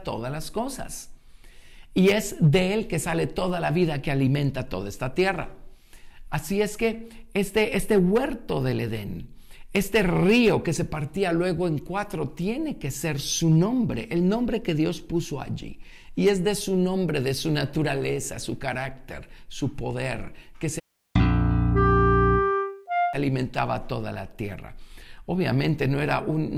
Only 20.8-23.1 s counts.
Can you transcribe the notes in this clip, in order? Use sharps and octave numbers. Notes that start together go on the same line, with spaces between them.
A#1 F2
G4
F5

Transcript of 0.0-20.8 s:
todas las cosas. Y es de Él que sale toda la vida que alimenta toda esta tierra. Así es que este, este huerto del Edén, este río que se partía luego en cuatro, tiene que ser su nombre, el nombre que Dios puso allí. Y es de su nombre, de su naturaleza, su carácter, su poder, que se